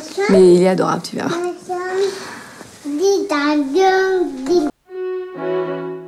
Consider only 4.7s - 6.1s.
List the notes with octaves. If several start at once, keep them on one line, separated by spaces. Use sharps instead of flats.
F#4
E3 C#4 F#4